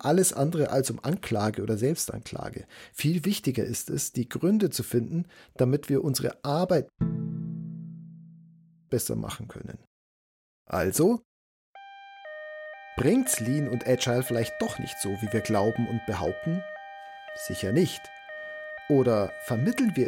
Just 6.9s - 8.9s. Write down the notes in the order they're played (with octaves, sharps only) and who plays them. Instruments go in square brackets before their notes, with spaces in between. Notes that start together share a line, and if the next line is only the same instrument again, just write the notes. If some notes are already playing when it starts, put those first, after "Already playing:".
[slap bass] C3 E3 A3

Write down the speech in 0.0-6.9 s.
alles andere als um Anklage oder Selbstanklage. Viel wichtiger ist es, die Gründe zu finden, damit wir unsere Arbeit